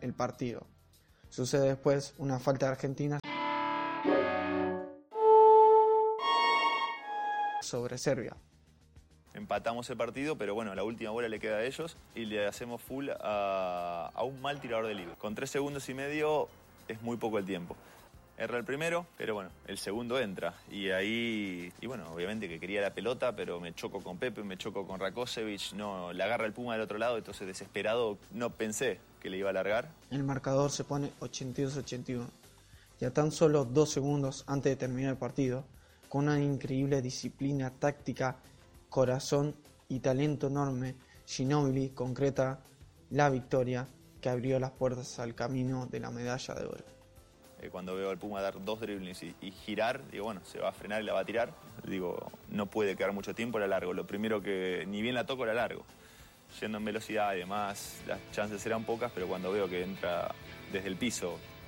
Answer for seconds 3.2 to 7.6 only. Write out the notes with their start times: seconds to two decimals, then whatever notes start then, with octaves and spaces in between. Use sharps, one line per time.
3.25 D4 E4
4.04 F#2 D4 F#4 C#5 D#5
5.15 A4
6.21 A#5 C#6
7.00 G#5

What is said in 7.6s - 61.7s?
sobre Serbia. Empatamos el partido, pero bueno, la última bola le queda a ellos y le hacemos full a, a un mal tirador de libre. Con tres segundos y medio es muy poco el tiempo. Erra el primero, pero bueno, el segundo entra. Y ahí, y bueno, obviamente que quería la pelota, pero me choco con Pepe, me choco con Rakosevic, no, le agarra el Puma del otro lado, entonces desesperado no pensé que le iba a largar. El marcador se pone 82-81. Ya tan solo dos segundos antes de terminar el partido, con una increíble disciplina táctica, corazón y talento enorme, Ginobili concreta la victoria que abrió las puertas al camino de la medalla de oro. Eh, cuando veo al Puma dar dos driblings y, girar, digo, bueno, se va a frenar y la va a tirar. Digo, no puede quedar mucho tiempo, la largo. Lo primero que ni bien la toco, la largo. Yendo en velocidad y demás, las chances eran pocas, pero cuando veo que entra desde el piso,